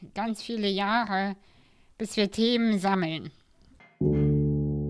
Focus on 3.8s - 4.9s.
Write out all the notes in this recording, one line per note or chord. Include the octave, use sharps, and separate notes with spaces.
D2 D3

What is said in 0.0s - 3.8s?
ganz viele Jahre, bis wir Themen sammeln.